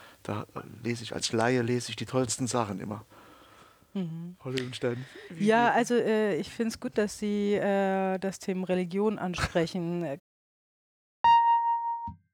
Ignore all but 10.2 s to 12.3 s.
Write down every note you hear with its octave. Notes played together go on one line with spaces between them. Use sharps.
A#5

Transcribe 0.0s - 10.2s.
Da äh, lese ich als Laie lese ich die tollsten Sachen immer. Mhm. Ja, also äh, ich finde es gut, dass Sie äh, das Thema Religion ansprechen.